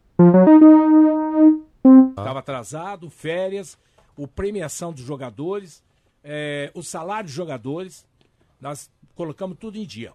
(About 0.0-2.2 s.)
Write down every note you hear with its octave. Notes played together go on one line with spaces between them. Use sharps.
F3
F#3
D#4
D#4
C4